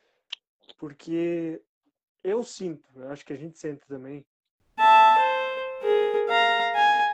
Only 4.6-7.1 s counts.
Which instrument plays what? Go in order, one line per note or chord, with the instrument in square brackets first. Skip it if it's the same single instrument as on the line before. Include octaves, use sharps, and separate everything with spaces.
[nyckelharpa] E5 A5
C5
G#4 A#4
F5 A#5
G#5